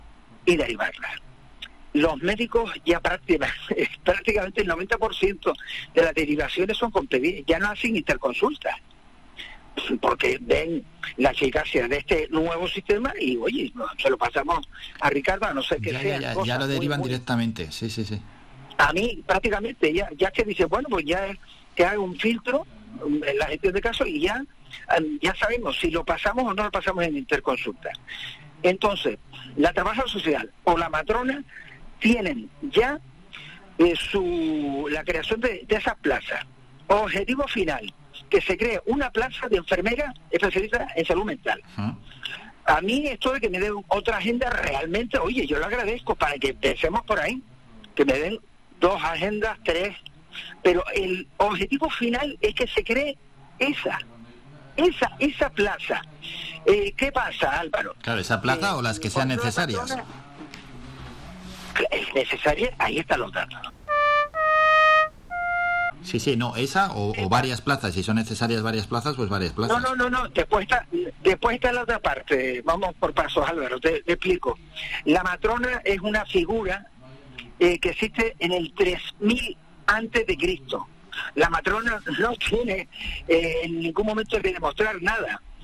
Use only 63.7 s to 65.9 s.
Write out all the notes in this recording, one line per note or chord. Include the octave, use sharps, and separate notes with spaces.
D5
D#5
F5